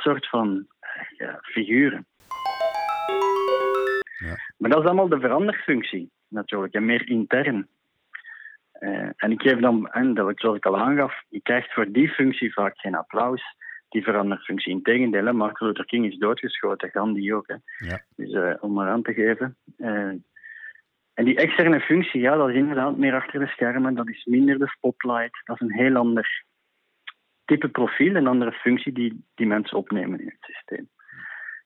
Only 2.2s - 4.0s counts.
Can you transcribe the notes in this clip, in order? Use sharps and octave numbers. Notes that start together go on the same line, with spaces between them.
C6
G5
E5
G#5
E6
G4
B5
C#6
C5
G4
E6
A6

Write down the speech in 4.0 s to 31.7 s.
Ja. Maar dat is allemaal de veranderfunctie natuurlijk, en meer intern. En ik geef dan, en dat ik, zoals ik al aangaf, je krijgt voor die functie vaak geen applaus, die veranderfunctie. Integendeel, Martin Luther King is doodgeschoten, Gandhi ook. Hè. Ja. Dus om maar aan te geven. En die externe functie, ja, dat is inderdaad meer achter de schermen, dat is minder de spotlight, dat is een heel ander type profiel, een andere functie die, die mensen opnemen in het systeem.